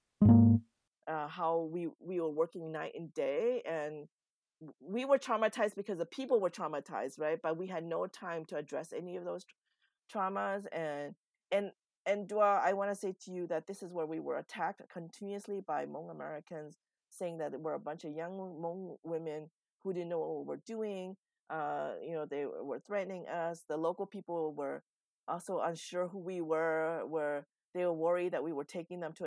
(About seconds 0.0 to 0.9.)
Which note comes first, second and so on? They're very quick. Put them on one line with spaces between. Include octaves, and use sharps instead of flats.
G#3 G#2 A#3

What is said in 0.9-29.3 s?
uh, how we we were working night and day, and we were traumatized because the people were traumatized, right? But we had no time to address any of those traumas, and and and Dua, I want to say to you that this is where we were attacked continuously by Hmong Americans, saying that we're a bunch of young Hmong women who didn't know what we were doing. Uh, you know, they were threatening us. The local people were also unsure who we were, were they were worried that we were taking them to